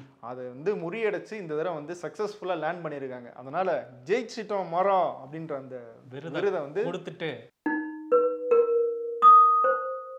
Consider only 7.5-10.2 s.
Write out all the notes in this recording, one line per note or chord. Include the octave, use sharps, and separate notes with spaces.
D#4
B4
A#4
D#6
C5